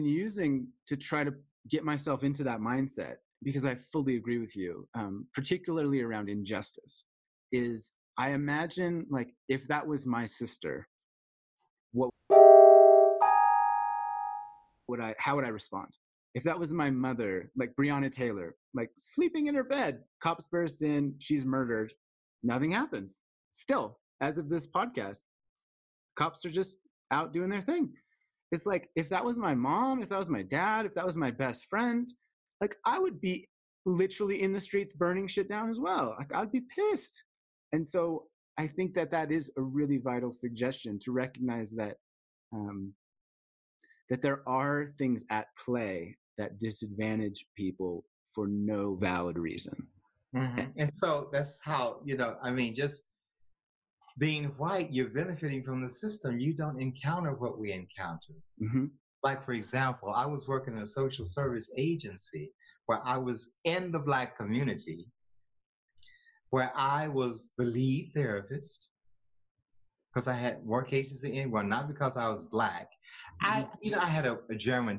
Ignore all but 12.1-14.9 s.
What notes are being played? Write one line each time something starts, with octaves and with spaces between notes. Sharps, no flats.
G4 G#4 D#5 E5 G5
G5 G#5 A#5 D#6